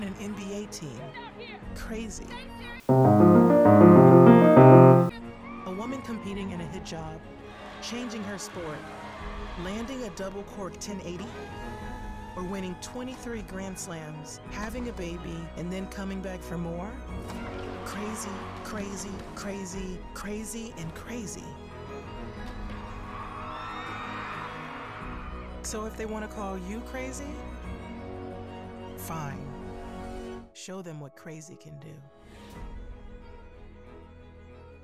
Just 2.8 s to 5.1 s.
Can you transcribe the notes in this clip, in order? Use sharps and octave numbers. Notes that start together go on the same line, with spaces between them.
C3
G#2
F3
A#3
D4
G#2
F3
C3
F3
A#3
D#4
C3
F3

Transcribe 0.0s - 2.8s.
an NBA team? Crazy.